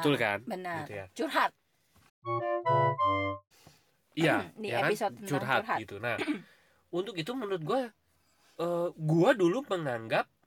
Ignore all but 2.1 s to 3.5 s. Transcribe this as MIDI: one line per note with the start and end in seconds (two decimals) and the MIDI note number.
2.24 2.37 46
2.24 2.37 85
2.39 2.55 65
2.39 2.55 74
2.65 2.89 46
2.65 2.89 49
2.65 2.89 71
2.65 2.89 76
2.65 2.89 83
2.98 3.30 43
2.98 3.30 74
2.98 3.30 84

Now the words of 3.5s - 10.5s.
Iya, Di ya kan? episode tentang curhat, curhat. gitu. Nah, untuk itu menurut gue, eh gue dulu menganggap